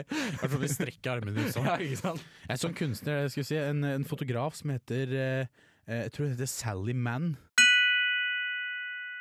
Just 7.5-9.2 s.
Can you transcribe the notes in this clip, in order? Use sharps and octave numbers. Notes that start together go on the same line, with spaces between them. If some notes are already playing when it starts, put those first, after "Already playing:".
F#6 B6 D#7 F#7